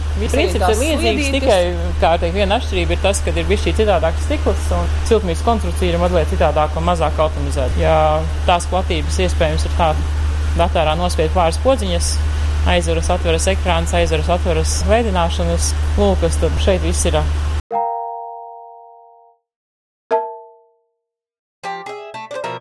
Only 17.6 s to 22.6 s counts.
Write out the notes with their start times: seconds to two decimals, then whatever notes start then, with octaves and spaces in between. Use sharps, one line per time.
17.71 A#4 F5 G5 A#5
20.11 A#4 E5 A5
21.63 F3 G4
21.86 G#4 E5
22.14 A3
22.31 D4 C5
22.44 B2 F3 A#4 E5